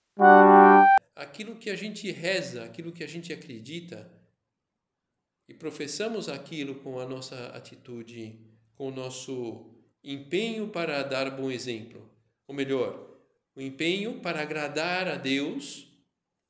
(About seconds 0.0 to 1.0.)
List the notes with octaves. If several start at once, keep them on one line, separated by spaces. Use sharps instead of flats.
G3 D4 F#4 F#5
G5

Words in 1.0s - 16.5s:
aquilo que a gente reza, aquilo que a gente acredita e professamos aquilo com a nossa atitude, com o nosso empenho para dar bom exemplo. Ou melhor, o empenho para agradar a Deus